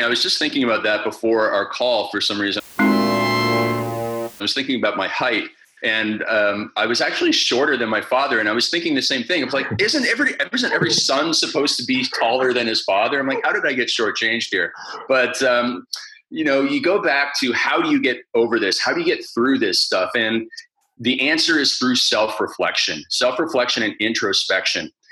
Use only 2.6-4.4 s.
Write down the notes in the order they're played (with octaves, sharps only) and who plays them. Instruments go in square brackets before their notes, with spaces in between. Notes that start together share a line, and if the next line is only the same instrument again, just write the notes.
[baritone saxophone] D2 [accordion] A#2 [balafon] G#3 C4 D#4 [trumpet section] A3 E5 C6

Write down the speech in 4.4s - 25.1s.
I was thinking about my height and um, I was actually shorter than my father, and I was thinking the same thing. I was like, isn't every isn't every son supposed to be taller than his father? I'm like, how did I get shortchanged here? But um, you know, you go back to how do you get over this? How do you get through this stuff? And the answer is through self-reflection, self-reflection and introspection.